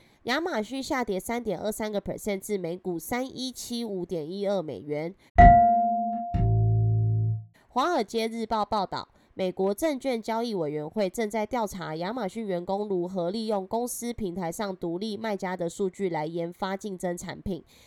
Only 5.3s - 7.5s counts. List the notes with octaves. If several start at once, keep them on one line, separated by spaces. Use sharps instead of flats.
A3 A#3 F5
A1